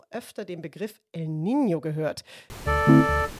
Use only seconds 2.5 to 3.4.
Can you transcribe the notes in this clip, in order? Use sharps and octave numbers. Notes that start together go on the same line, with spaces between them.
D2 A4 D5
D3 A3 C4 E4
D2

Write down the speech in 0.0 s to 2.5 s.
öfter den Begriff El Niño gehört,